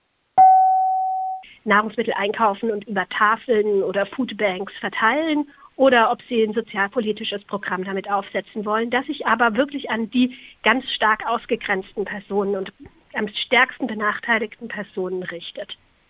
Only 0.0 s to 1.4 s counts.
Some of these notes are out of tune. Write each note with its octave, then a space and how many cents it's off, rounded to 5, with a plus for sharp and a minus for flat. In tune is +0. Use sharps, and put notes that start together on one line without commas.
F#5 +35